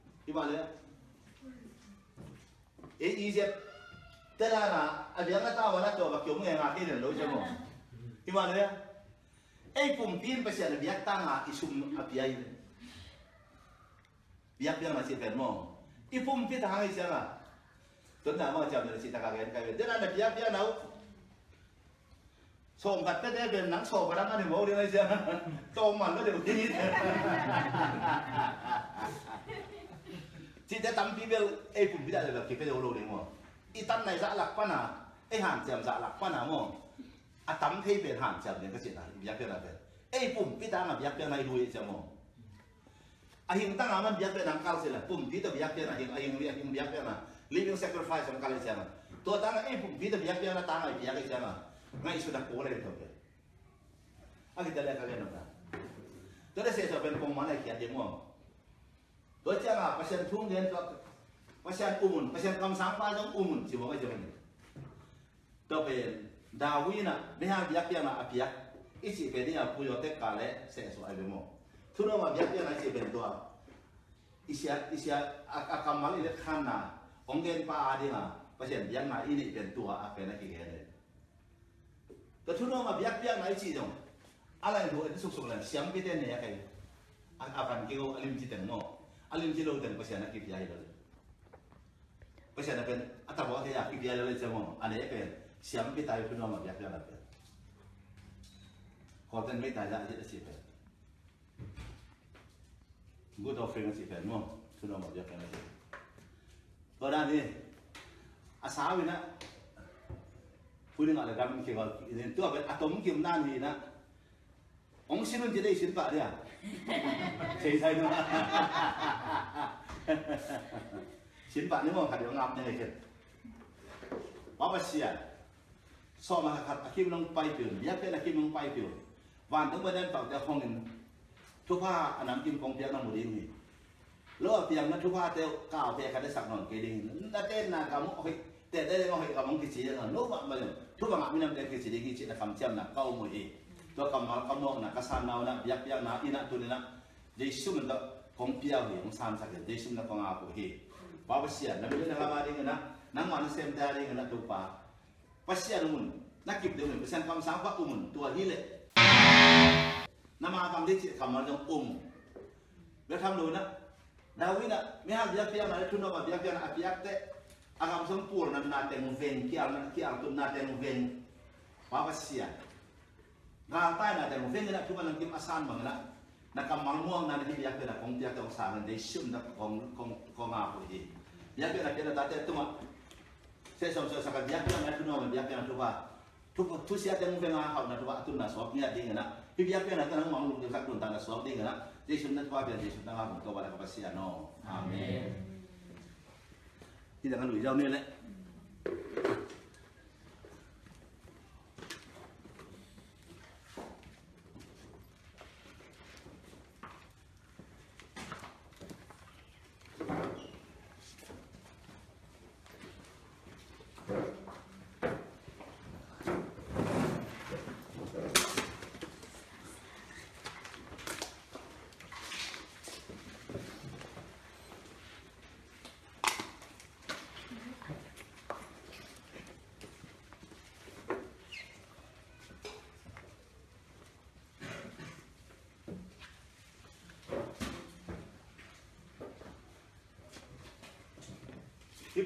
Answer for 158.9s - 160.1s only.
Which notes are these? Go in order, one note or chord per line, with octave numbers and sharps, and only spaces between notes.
A#2
G2
B2
G#2
E2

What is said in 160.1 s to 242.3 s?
na ma kam de chi kam ma jong um ve kam lo na Dawina, mi ha biak biak na tu no ma biak biak na biak te akam son pour na na ven ki al na ki al tun na ven. Papa sia ga ta na teng ven na tu ban kim asan bang na na kam mang muang na ni yak da kong tia kong sa na dei shum da kong kong kong a po ji yak da ke da ta tu ma se som so sa ka yak na tu no yak na tu ba tu ko tu sia mu ven na ha na tu ba tu na so ni de na pi yak na ta na mang lu de sa tu na so de na dei shum na tu ba de shum na ga ko ba la ka sia no amen. 一两个乳胶没有